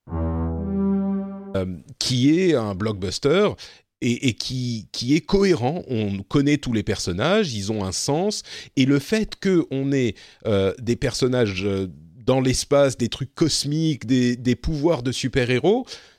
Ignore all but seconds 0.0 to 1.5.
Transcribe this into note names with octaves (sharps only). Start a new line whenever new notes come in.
E2
G3